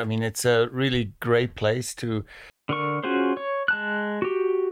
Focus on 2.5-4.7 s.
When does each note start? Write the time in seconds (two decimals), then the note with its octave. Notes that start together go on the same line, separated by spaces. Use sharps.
2.69 D3 A#4 C#6
3.03 C#4 F4 F#4 G#4 C5
3.37 C#5
3.68 G#3 A5 F#6
4.22 F#4 G4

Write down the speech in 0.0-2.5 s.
I mean, it's a really great place to